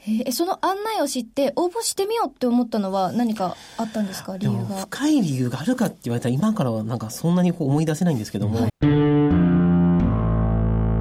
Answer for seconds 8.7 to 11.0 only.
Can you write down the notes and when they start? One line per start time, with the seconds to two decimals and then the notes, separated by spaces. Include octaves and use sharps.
8.82 D3
9.31 F2
10.00 A1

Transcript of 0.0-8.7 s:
えー。その案内を知って応募してみようって思ったのは何かあったんですか？理由が。深い理由があるかって言われたら、今からはなんかそんなにこう思い出せないんですけども、はい。